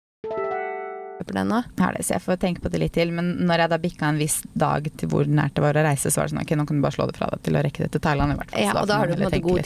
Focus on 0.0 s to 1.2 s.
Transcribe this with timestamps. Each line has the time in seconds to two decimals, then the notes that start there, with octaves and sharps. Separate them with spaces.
0.24 A4
0.31 E5
0.37 G4
0.44 E5
0.51 F#5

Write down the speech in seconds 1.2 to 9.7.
kjøper den nå. Jeg det, så jeg får tenke på det litt til. Men når jeg da bikka en viss dag til hvor nært det var å reise, så var det sånn ok, nå kan du bare slå det fra deg til å rekke det til Thailand. i hvert fall. Ja, og da da har du på en måte god litt.